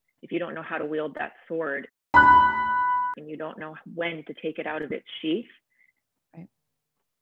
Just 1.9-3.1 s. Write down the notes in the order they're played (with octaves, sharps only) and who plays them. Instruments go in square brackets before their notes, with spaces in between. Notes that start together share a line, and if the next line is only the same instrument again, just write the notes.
[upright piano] B5 F#6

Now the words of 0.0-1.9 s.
if you don't know how to wield that sword